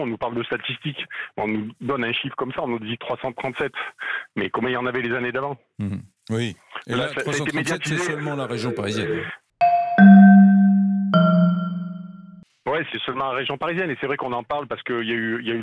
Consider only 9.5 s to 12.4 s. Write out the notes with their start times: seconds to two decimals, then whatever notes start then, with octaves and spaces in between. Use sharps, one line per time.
9.61 F5
9.98 G3
11.14 F3